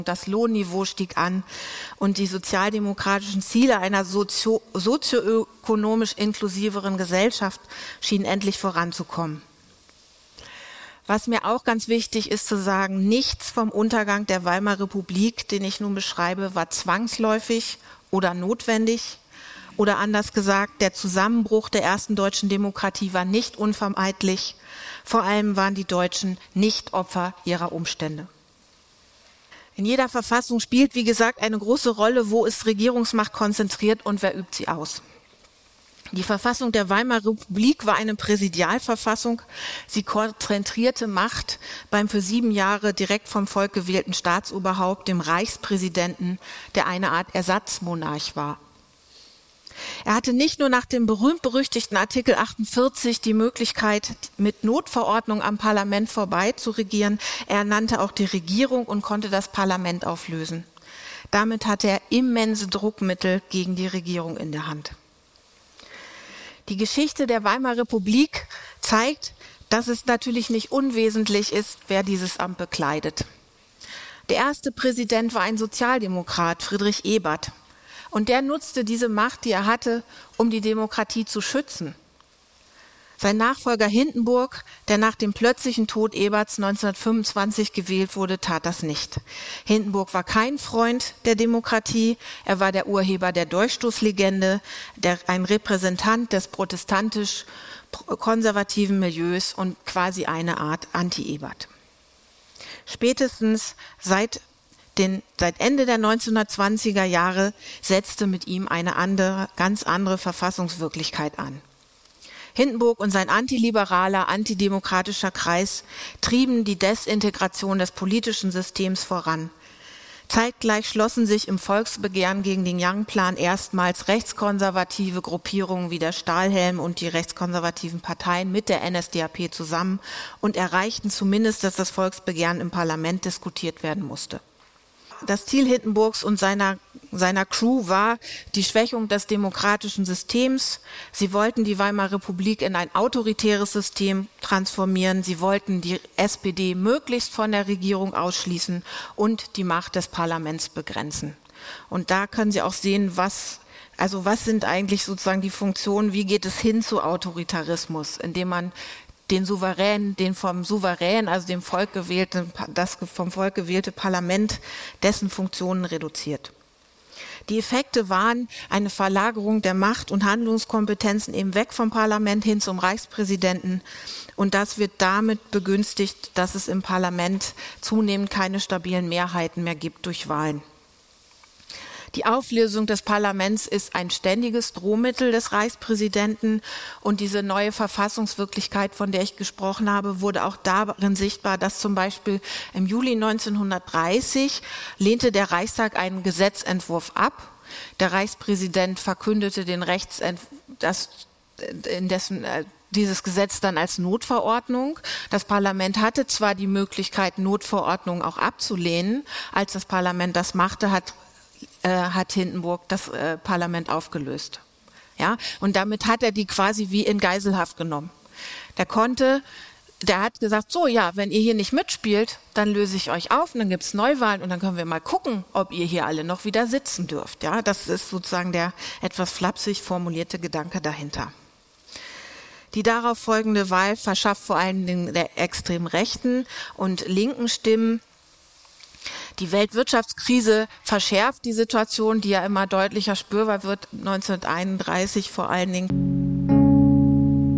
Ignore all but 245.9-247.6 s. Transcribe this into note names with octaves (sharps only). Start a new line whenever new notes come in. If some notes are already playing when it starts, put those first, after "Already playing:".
Already playing: C#2 C#3 F#3 C#4
E2 C#3 G#3 C#4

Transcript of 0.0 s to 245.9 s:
Das Lohnniveau stieg an und die sozialdemokratischen Ziele einer sozio sozioökonomisch inklusiveren Gesellschaft schienen endlich voranzukommen. Was mir auch ganz wichtig ist zu sagen, nichts vom Untergang der Weimarer Republik, den ich nun beschreibe, war zwangsläufig oder notwendig. Oder anders gesagt, der Zusammenbruch der ersten deutschen Demokratie war nicht unvermeidlich. Vor allem waren die Deutschen nicht Opfer ihrer Umstände. In jeder Verfassung spielt, wie gesagt, eine große Rolle, wo ist Regierungsmacht konzentriert und wer übt sie aus. Die Verfassung der Weimarer Republik war eine Präsidialverfassung. Sie konzentrierte Macht beim für sieben Jahre direkt vom Volk gewählten Staatsoberhaupt, dem Reichspräsidenten, der eine Art Ersatzmonarch war. Er hatte nicht nur nach dem berühmt-berüchtigten Artikel 48 die Möglichkeit, mit Notverordnung am Parlament vorbei zu regieren, er nannte auch die Regierung und konnte das Parlament auflösen. Damit hatte er immense Druckmittel gegen die Regierung in der Hand. Die Geschichte der Weimarer Republik zeigt, dass es natürlich nicht unwesentlich ist, wer dieses Amt bekleidet. Der erste Präsident war ein Sozialdemokrat, Friedrich Ebert. Und der nutzte diese Macht, die er hatte, um die Demokratie zu schützen. Sein Nachfolger Hindenburg, der nach dem plötzlichen Tod Eberts 1925 gewählt wurde, tat das nicht. Hindenburg war kein Freund der Demokratie. Er war der Urheber der Durchstoßlegende, der, ein Repräsentant des protestantisch-konservativen Milieus und quasi eine Art Anti-Ebert. Spätestens seit den, seit Ende der 1920er Jahre setzte mit ihm eine andere, ganz andere Verfassungswirklichkeit an. Hindenburg und sein antiliberaler, antidemokratischer Kreis trieben die Desintegration des politischen Systems voran. Zeitgleich schlossen sich im Volksbegehren gegen den Young-Plan erstmals rechtskonservative Gruppierungen wie der Stahlhelm und die rechtskonservativen Parteien mit der NSDAP zusammen und erreichten zumindest, dass das Volksbegehren im Parlament diskutiert werden musste das Ziel Hindenburgs und seiner, seiner Crew war die Schwächung des demokratischen Systems. Sie wollten die Weimarer Republik in ein autoritäres System transformieren. Sie wollten die SPD möglichst von der Regierung ausschließen und die Macht des Parlaments begrenzen. Und da können Sie auch sehen, was also was sind eigentlich sozusagen die Funktionen, wie geht es hin zu Autoritarismus, indem man den Souverän, den vom Souverän, also dem Volk gewählten, das vom Volk gewählte Parlament, dessen Funktionen reduziert. Die Effekte waren eine Verlagerung der Macht und Handlungskompetenzen eben weg vom Parlament hin zum Reichspräsidenten. Und das wird damit begünstigt, dass es im Parlament zunehmend keine stabilen Mehrheiten mehr gibt durch Wahlen. Die Auflösung des Parlaments ist ein ständiges Drohmittel des Reichspräsidenten und diese neue Verfassungswirklichkeit, von der ich gesprochen habe, wurde auch darin sichtbar, dass zum Beispiel im Juli 1930 lehnte der Reichstag einen Gesetzentwurf ab. Der Reichspräsident verkündete den Rechtsentwurf, in dessen äh, dieses Gesetz dann als Notverordnung. Das Parlament hatte zwar die Möglichkeit, Notverordnungen auch abzulehnen. Als das Parlament das machte, hat äh, hat Hindenburg das äh, Parlament aufgelöst. Ja, und damit hat er die quasi wie in Geiselhaft genommen. Der konnte, der hat gesagt, so ja, wenn ihr hier nicht mitspielt, dann löse ich euch auf und dann gibt's Neuwahlen und dann können wir mal gucken, ob ihr hier alle noch wieder sitzen dürft. Ja, das ist sozusagen der etwas flapsig formulierte Gedanke dahinter. Die darauf folgende Wahl verschafft vor allen Dingen der extrem rechten und linken Stimmen die Weltwirtschaftskrise verschärft die Situation, die ja immer deutlicher spürbar wird, 1931, vor allen Dingen